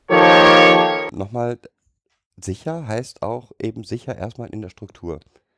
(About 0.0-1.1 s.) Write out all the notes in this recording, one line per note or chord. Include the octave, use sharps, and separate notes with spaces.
D#3 F3 A#3 G4 A4 C#5